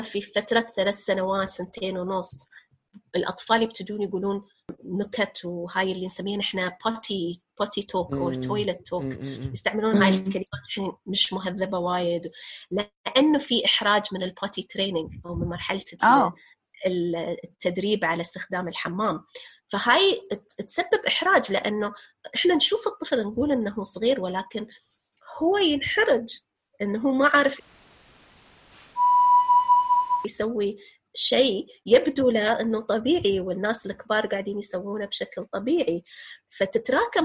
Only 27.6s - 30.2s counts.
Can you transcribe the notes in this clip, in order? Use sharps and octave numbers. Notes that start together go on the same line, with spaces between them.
B5